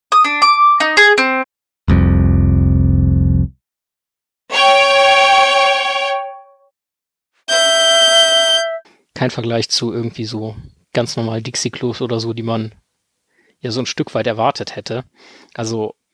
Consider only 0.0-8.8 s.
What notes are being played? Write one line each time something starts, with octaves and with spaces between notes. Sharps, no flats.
D#6
D4
D6
D#4
G#4
C4
F1 C2 F2
C#5 G5
E5 G6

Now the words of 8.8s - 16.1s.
kein Vergleich zu irgendwie so ganz normal Dixie-Klos oder so, die man ja so ein Stück weit erwartet hätte. Also